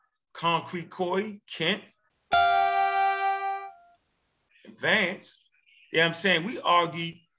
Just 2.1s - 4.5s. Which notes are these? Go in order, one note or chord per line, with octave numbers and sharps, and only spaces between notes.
G4 F5 G5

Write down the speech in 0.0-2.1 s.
Concrete Corey, Kent,